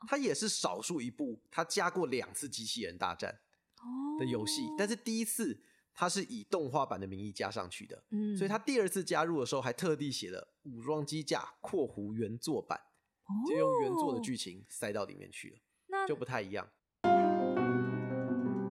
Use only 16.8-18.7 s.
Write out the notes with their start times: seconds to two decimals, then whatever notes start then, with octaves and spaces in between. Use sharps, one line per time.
17.04 G3 F4
17.22 D#4
17.40 C4
17.57 B2 F#4
17.75 G3
17.92 D#4
18.10 C4
18.28 B2
18.46 G3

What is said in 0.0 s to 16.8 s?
它也是少数一部，它加过两次机器人大战的游戏，但是第一次。它是以动画版的名义加上去的，嗯，所以它第二次加入的时候还特地写了《武装机甲括弧原作版》，就用原作的剧情塞到里面去了，那就不太一样。